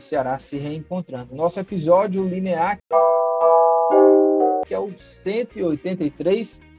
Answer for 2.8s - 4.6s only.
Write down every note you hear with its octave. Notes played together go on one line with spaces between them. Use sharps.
B4 E5 G5 B5 D6
B4 E5 G#5 B5 D6
D#4 G4 C5 D#5 G5
A#4 C#5 F#5